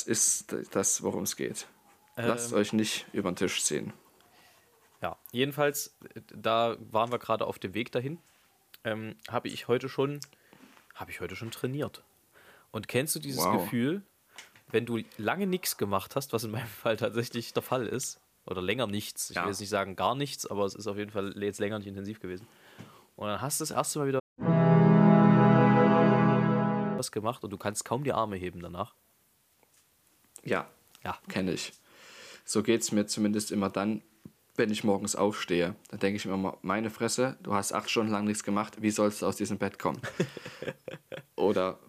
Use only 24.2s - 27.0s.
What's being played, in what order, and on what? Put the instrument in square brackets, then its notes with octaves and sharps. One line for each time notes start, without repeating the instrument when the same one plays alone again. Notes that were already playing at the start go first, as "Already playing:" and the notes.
[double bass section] C3 E3 G#3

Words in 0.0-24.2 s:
ist das, worum es geht. Lasst Ähm. euch nicht über den Tisch ziehen. Ja, jedenfalls, da waren wir gerade auf dem Weg dahin. Ähm, habe ich heute schon, habe ich heute schon trainiert. Und kennst du dieses Wow. Gefühl, wenn du lange nichts gemacht hast, was in meinem Fall tatsächlich der Fall ist, oder länger nichts, ich Ja. will jetzt nicht sagen gar nichts, aber es ist auf jeden Fall jetzt länger nicht intensiv gewesen. Und dann hast du das erste Mal wieder